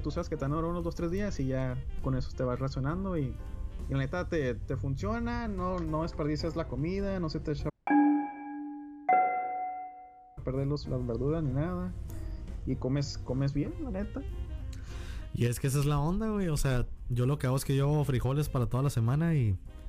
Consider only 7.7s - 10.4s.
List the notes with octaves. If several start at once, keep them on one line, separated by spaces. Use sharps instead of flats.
D4 G#5
B4 F#5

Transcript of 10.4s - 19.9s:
a perder los, las verduras ni nada. Y comes, comes bien, la neta. Y es que esa es la onda, güey. O sea, yo lo que hago es que yo frijoles para toda la semana y